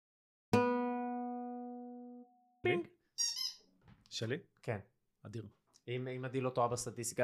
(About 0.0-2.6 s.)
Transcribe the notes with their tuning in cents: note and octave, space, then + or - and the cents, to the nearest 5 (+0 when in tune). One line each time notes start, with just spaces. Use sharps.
B3 -15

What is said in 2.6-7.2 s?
בינג. שלי? כן. אדיר. אם אם עדי לא טועה בסטטיסטיקה.